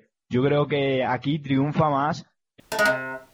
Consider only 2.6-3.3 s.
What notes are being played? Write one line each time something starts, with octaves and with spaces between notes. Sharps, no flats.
A3
G#3
C3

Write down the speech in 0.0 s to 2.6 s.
yo creo que aquí triunfa más